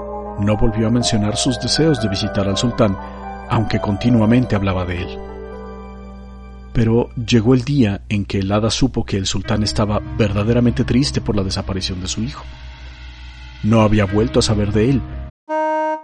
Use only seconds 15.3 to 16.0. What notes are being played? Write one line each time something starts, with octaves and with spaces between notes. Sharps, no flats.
D#4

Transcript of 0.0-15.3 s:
no volvió a mencionar sus deseos de visitar al sultán, aunque continuamente hablaba de él. Pero llegó el día en que el hada supo que el sultán estaba verdaderamente triste por la desaparición de su hijo. No había vuelto a saber de él,